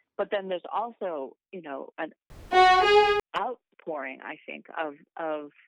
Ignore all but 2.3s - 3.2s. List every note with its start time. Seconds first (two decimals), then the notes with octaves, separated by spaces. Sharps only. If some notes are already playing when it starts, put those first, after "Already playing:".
2.53 F#4
2.83 G#4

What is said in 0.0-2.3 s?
but then there's also you know an